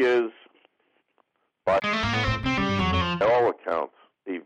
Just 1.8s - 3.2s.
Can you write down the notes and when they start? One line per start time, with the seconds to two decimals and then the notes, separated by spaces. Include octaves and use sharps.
1.84 G#3
1.93 A3
2.03 G#2 A#3
2.13 A2 B3
2.24 A2 C4
2.43 C3 C4
2.57 C#3 G3
2.68 G2
2.79 E2 F#3
2.90 F2
2.94 F#3
3.01 F3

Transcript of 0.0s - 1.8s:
is, by